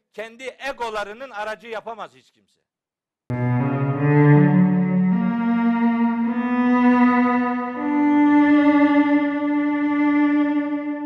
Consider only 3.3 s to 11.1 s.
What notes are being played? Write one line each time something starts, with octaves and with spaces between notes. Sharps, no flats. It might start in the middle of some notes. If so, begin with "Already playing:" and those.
Already playing: B2
C#3
D3
F#3
F#3
A#3
B3
D4
D4